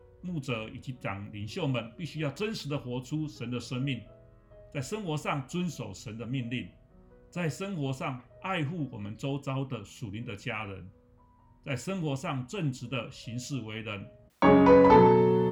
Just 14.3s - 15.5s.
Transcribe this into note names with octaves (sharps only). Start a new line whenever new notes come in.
F#2 C#3 G#3 C#5 C#6
B4 B5
B5
B2 F#3 A4 A5